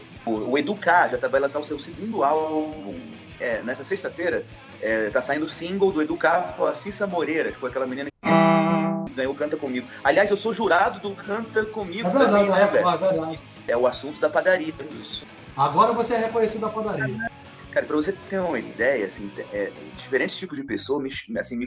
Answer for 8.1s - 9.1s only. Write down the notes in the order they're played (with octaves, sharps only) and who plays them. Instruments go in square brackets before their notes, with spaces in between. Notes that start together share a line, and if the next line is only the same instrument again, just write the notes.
[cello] E3 G3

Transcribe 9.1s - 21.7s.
que ganhou Canta Comigo. Aliás, eu sou jurado do Canta Comigo É verdade, também, né, é, velho? é verdade. É o assunto da padaria. Isso. Agora você é reconhecido da padaria. Cara, pra você ter uma ideia, assim, é, diferentes tipos de pessoas me, assim, me